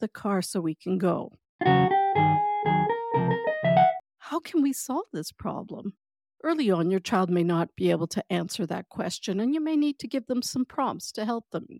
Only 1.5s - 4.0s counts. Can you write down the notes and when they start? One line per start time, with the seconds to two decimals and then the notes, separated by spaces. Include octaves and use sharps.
1.61 F4
1.66 E2 C#3 F#3 F#4
1.91 G4
2.15 G2 D#3 G3 G#4
2.65 D#2 D#3 F#3 G#4
2.89 A#4
3.14 C#2 C3 F3 A#4
3.31 A#4
3.47 D#5
3.63 D#2 C#3 F3 E5
3.77 F#5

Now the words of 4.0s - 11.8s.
How can we solve this problem? Early on, your child may not be able to answer that question, and you may need to give them some prompts to help them.